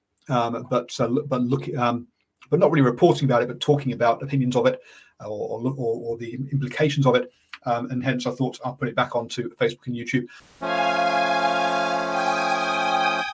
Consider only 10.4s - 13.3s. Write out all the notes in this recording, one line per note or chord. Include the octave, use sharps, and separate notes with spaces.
F3 A3 C#4 F5 G#5
G5 G#5 D#6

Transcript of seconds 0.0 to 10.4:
um, but uh, but looking. Um, but not really reporting about it, but talking about opinions of it or, or, or the implications of it. Um, and hence, I thought I'll put it back onto Facebook and YouTube.